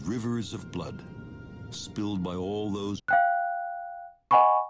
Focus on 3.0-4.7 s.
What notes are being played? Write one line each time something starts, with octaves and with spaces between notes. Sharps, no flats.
F5 G5 F#6
D#5 F#5 G#5 B5 C#6